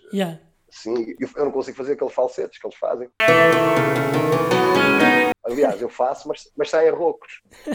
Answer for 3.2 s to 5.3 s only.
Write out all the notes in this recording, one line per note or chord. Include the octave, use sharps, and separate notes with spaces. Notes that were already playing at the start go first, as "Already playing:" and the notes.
Already playing: A3
E3
D#3
C#3
C#3
D#3
E3
F#3 B3
G#3 C#4
B3 D#4